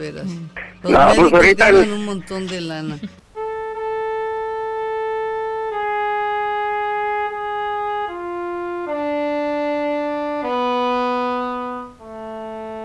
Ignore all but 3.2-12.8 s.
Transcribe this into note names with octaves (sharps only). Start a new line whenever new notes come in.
A4
A4
G#4
G#4
F4
D4
B3
A3